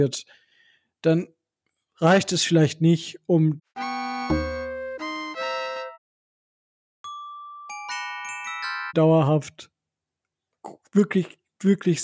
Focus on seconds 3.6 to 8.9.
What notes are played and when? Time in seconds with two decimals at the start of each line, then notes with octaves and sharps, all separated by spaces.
3.76 B3 G5 C#6
4.30 D#2 C5
4.99 D#4 C6
5.36 C5 E5 A#5
7.04 D6
7.69 G#5 D7
7.89 B5 F#6 A#6 C#7 E7 G7
8.25 D7 E7
8.45 E6 B6 D7
8.62 C6 F6 G6 A6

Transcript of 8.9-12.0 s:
dauerhaft wirklich, wirklich